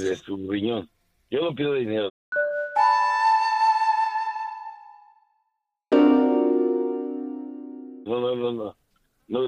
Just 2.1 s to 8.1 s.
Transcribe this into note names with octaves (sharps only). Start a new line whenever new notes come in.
D5 F#6
G#5 A5 B5
C4 D4 F4 F#4 A#4 D5